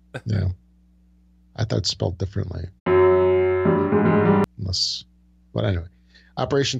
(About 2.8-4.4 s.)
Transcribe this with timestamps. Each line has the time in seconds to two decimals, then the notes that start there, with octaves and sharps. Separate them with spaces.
2.86 F#2 F#3
3.65 G2 G3
3.92 G#2 G#3
4.05 G#2 G#3
4.25 G3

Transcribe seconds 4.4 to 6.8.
unless. But anyway. Operation